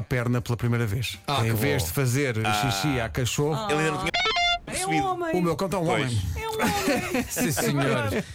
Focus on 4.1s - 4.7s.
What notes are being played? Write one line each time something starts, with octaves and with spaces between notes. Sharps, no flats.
F5
F#5
A4
C6
F5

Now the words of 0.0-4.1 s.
perna pela primeira vez. Ah, em que vez bom. de fazer xixi a cachorro, Ele ainda não tinha